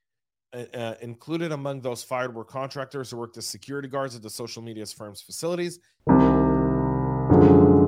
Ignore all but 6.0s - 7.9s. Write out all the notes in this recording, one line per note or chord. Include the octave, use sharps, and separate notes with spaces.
C2 C3 D#3
F#2 D3 F3 G#3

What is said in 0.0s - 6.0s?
Uh, uh, included among those fired were contractors who worked as security guards at the social media firm's facilities